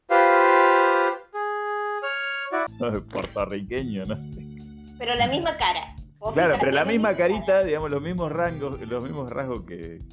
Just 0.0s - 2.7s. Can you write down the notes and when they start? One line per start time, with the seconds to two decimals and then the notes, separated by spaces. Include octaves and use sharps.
0.10 F4 G4 B4 C5 F5
1.34 G#4
2.03 C#5 F6
2.52 E4 F#4 D5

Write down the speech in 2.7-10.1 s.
puertorriqueño, no sé. Pero la misma cara. Claro, pero la misma carita, digamos, los mismos rangos, los mismos rasgos que